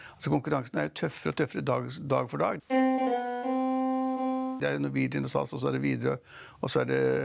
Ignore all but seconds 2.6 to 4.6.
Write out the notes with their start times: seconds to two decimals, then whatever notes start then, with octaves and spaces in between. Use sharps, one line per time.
2.70 C4
2.98 C4
3.06 B3
3.43 C4
4.16 C4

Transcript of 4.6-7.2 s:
Det er jo Norwegian og SAS, og så er det videre, og så er det,